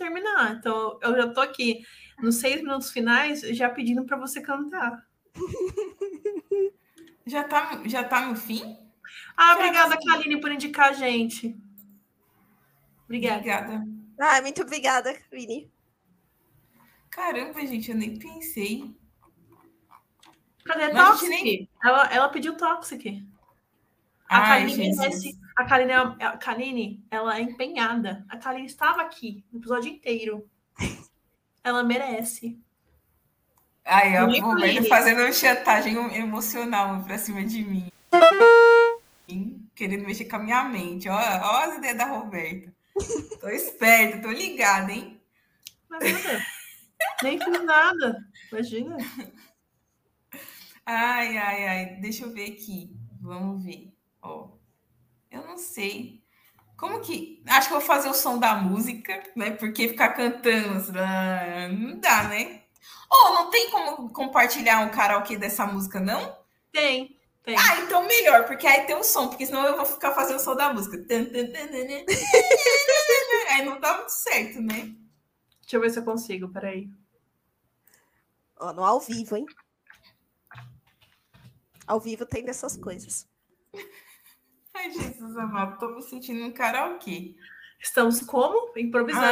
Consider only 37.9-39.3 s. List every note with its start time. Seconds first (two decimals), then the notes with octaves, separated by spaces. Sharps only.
38.12 F4
38.21 E5
38.30 G4
38.39 A#4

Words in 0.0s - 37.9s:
terminar. Então, eu já tô aqui nos seis minutos finais já pedindo para você cantar. Já tá, já tá no fim? Ah, obrigada, Kaline, por indicar a gente. Obrigada. Obrigada. Ai, muito obrigada, Vini. Caramba, gente, eu nem pensei. Cadê Toxic? gente Ela, ela pediu Toxic. A Ai, Kaline, Jesus. merece- a Kaline, é- a Kaline, ela é empenhada. A Kaline estava aqui no episódio inteiro. Ela merece. Ai, a Nem Roberta Kaline. fazendo uma chantagem emocional pra cima de mim,